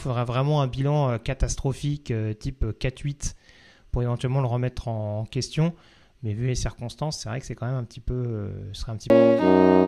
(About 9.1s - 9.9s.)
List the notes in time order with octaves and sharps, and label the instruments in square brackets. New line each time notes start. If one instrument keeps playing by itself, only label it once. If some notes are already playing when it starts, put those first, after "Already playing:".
Already playing: [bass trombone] A#2 [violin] C#4
[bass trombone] F#2 [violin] D#4